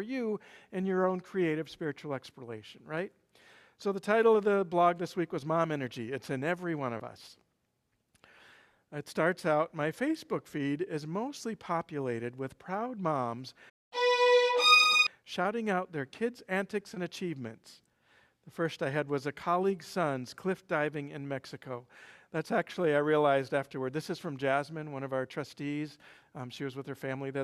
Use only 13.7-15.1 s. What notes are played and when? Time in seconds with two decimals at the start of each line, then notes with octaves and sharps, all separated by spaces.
13.95 B4
14.59 D#6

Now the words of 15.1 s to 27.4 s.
shouting out their kids' antics and achievements. The first I had was a colleague's son's cliff diving in Mexico. That's actually, I realized afterward, this is from Jasmine, one of our trustees. Um, she was with her family there.